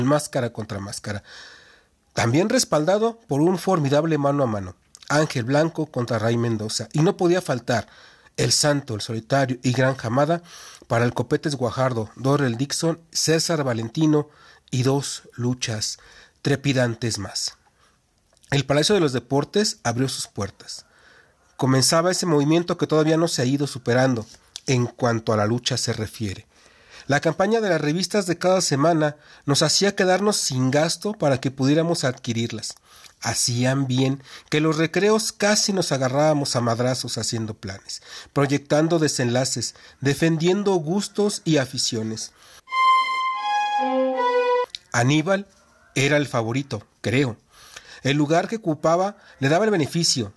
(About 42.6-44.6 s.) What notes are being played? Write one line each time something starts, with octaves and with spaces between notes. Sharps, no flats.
C6
G#5
C4
B4